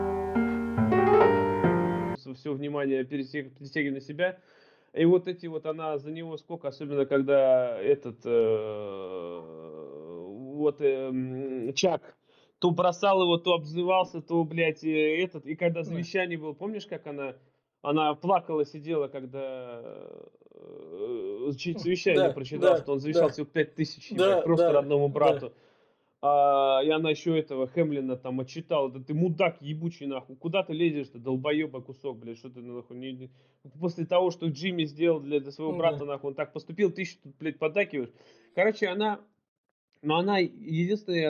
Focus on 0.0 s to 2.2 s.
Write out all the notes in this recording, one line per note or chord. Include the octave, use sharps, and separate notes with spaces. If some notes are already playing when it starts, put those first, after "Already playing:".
Already playing: E2 G3
A#3
A2
F#4
G4
G#4
A4
G2 A#4
F3